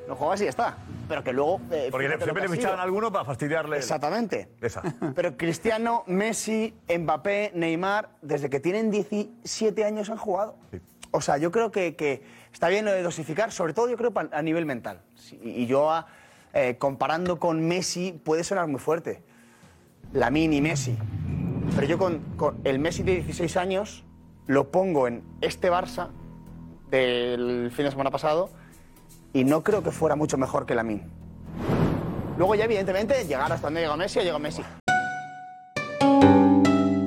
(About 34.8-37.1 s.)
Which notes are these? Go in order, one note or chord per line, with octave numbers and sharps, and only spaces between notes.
F#5
D5
C#4
G2
E5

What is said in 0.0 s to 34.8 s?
No juegas y ya está. Pero que luego. eh, Porque fíjate lo siempre que le fichaban a alguno para fastidiarle. Exactamente. Esa. Pero Cristiano, Messi, Mbappé, Neymar, desde que tienen 17 años han jugado. O sea, yo creo que, que está bien lo de dosificar, sobre todo yo creo pa- a nivel mental. Sí, Y yo, ah, eh, comparando con Messi, puede sonar muy fuerte. Lamine y Messi. Pero yo con, con el Messi de 16 años lo pongo en este Barça del fin de semana pasado y no creo que fuera mucho mejor que Lamine. Luego ya evidentemente llegar hasta donde llega Messi, llegado Messi.